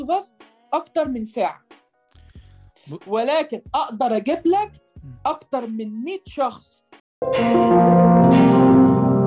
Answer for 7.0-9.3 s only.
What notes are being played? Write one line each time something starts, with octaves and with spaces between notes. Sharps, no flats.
C5
A#3
F4
F3
C5
A#3
C3
G3
C4
C3
C3
G3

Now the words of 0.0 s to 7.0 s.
of Us أكتر من ساعة. ولكن أقدر أجيب لك أكتر من 100 شخص